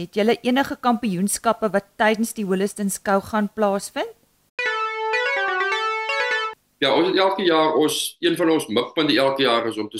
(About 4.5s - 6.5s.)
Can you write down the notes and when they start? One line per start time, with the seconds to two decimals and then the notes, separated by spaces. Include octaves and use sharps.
4.59 B4
4.66 A4
5.13 B4
5.26 C#5
5.36 G4
5.48 F#4
5.60 G4
5.72 A4
6.09 C#5
6.20 B4
6.31 A4